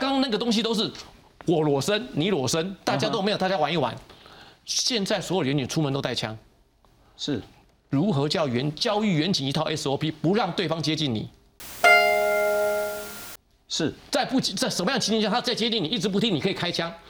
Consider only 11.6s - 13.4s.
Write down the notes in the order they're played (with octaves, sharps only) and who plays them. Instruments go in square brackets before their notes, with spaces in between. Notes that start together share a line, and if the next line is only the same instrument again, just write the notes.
[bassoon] G#3 [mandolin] F5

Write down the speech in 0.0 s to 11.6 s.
刚刚那个东西都是我裸身，你裸身，大家都没有，大家玩一玩。现在所有远景出门都带枪，是 如何叫远教育远景一套 SOP，不让对方接近你？